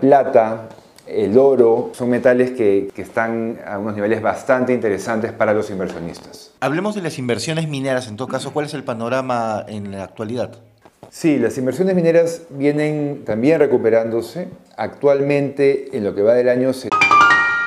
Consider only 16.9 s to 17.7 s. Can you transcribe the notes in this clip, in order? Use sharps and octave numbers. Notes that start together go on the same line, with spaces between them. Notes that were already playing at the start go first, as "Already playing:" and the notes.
D#6
D7
D6
F6
A#6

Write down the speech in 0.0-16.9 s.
plata, el oro, son metales que, que, están a unos niveles bastante interesantes para los inversionistas. Hablemos de las inversiones mineras, en todo caso, ¿cuál es el panorama en la actualidad? Sí, las inversiones mineras vienen también recuperándose. Actualmente, en lo que va del año, se